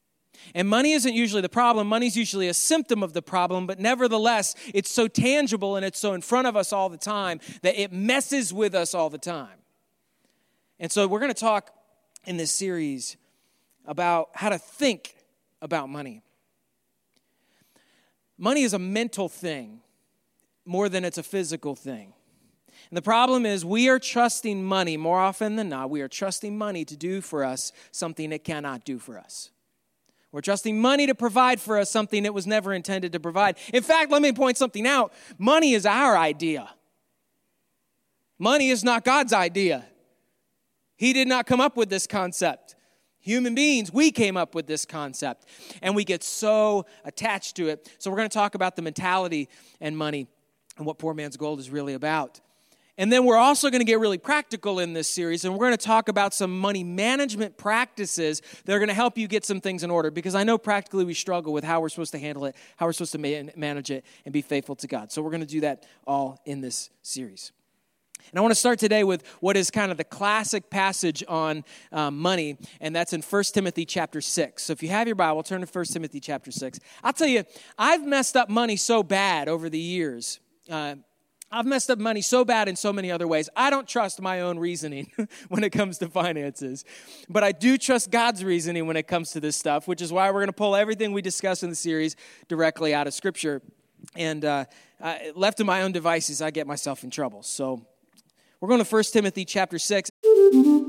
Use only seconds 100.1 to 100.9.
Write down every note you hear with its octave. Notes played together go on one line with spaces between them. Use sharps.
A4
G4
C4
D4